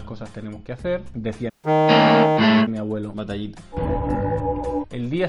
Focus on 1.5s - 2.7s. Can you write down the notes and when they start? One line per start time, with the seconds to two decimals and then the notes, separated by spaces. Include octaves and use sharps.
1.66 D#3
1.89 A3 A#3 C#4
2.38 A2 G#3 A3